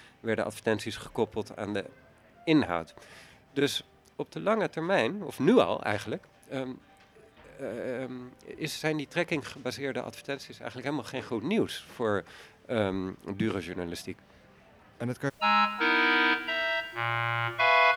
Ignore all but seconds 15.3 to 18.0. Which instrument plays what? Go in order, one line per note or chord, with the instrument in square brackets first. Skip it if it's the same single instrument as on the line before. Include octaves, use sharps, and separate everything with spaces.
[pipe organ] G#3 G#5 A#5 E6
B3 D#4 E4 A#4
E5 A#5 G6
A#2
B4 E5 F5 G#5 B5 C#6